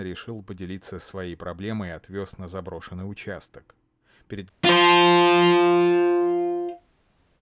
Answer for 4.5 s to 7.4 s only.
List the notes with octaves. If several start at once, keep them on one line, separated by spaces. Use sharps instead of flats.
F4 C5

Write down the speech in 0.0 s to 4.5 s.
решил поделиться своей проблемой и отвез на заброшенный участок. Перед